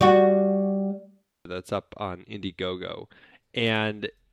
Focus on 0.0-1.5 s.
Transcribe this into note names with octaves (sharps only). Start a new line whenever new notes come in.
G3 F#4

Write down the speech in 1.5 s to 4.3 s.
that's up on Indiegogo, and